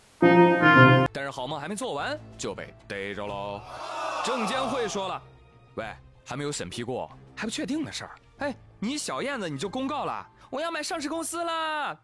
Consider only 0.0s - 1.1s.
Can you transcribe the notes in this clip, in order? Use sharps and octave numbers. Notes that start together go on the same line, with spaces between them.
F3 D#4
D#3 F4
C3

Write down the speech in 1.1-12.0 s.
但是好梦还没做完就被逮着喽。证监会说了，喂，还没有审批过，还不确定的事儿。哎，你小燕子你就公告了，我要买上市公司啦。